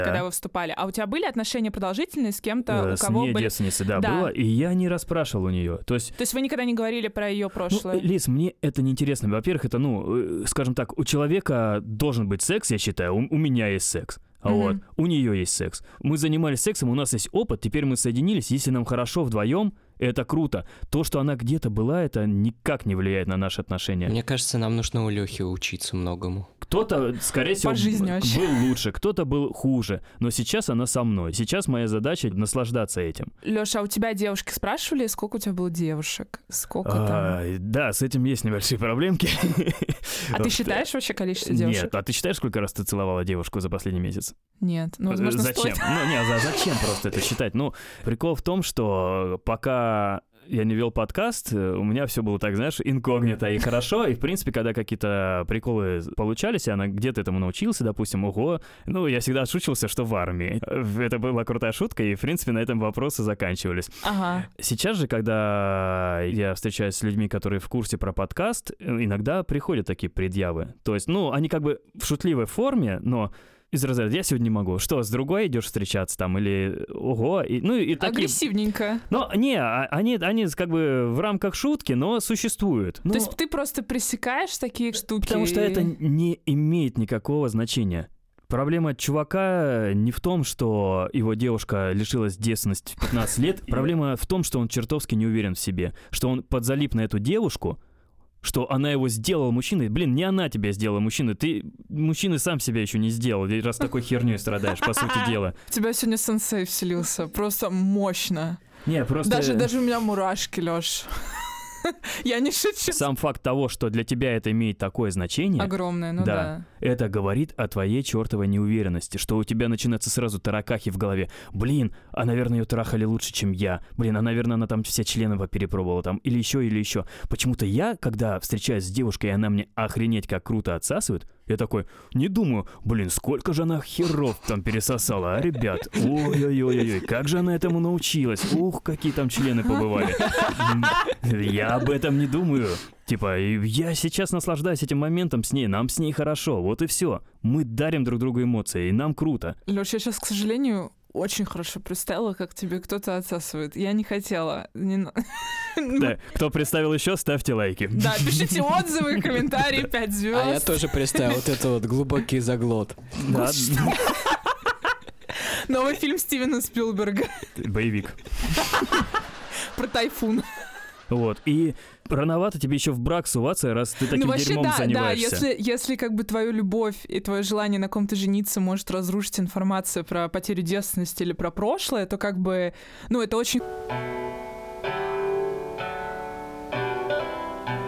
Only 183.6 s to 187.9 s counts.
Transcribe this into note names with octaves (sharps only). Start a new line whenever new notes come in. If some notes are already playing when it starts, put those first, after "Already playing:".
Already playing: B2 F#4 A4
B2 A3
D3 F#3 A3 E4 G4
D3 F#3 A3
B2 G3 D4 F#4
D4
C4 E4
B2 G3